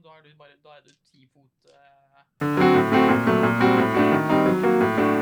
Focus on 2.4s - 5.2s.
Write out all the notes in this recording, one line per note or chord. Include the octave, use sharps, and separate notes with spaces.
D3
F#3 C4 F#4
A2
A3 C4 F#4
A#2
F#3 A3
A#2
G3 C4 F#4
A2
A3 D4 F#4
D#3
G3 C4 D#4
F#3
A#3 F#4
A2
A3 D4 F#4